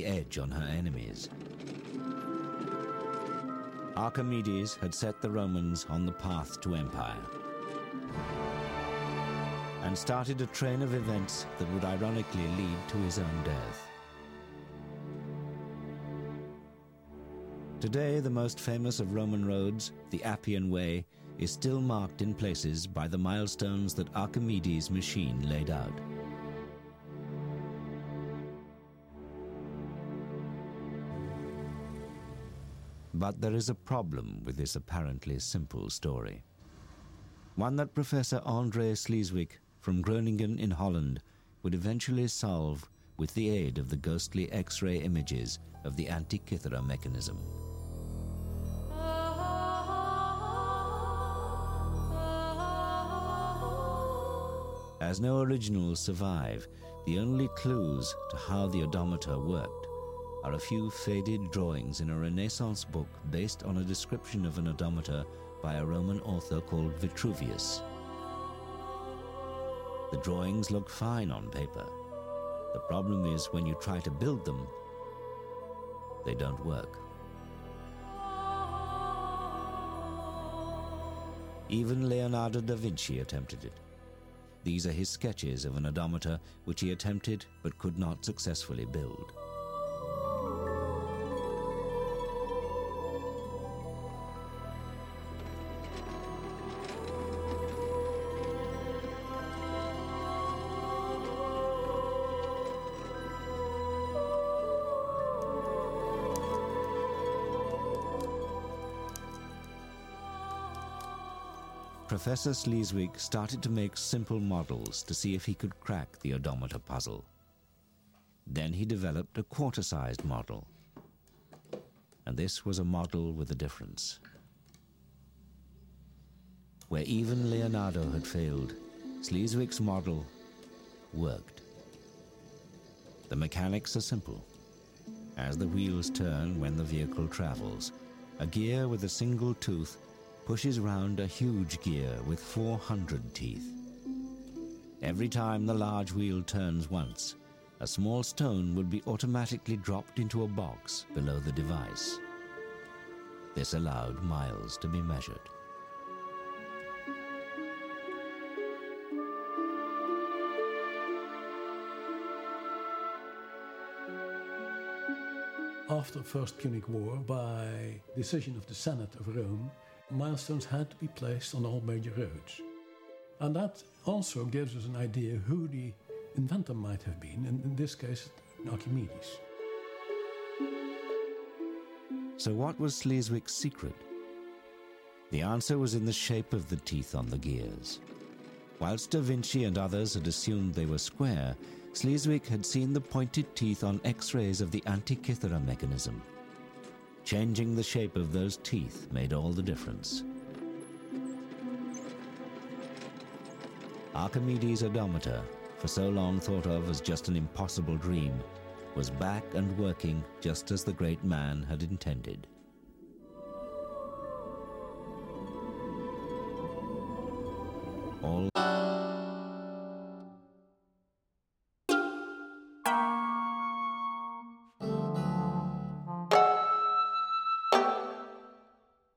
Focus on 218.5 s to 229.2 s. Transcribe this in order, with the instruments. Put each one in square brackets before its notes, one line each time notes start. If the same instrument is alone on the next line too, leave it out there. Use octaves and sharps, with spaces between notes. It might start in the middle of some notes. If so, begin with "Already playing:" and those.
[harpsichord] F#2 G3 D4 E4 F#4 F#5
[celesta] D4 F6 [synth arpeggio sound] F4 G4
[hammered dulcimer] A#3 [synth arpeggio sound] E5 G5 B5 [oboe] C#6
[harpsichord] C2 A3 [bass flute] D3 [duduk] F3
[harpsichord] D2 F#3 B4
[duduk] F3
[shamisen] G#3 C#5 F#5 [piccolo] E6
[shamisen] A3 B3 G4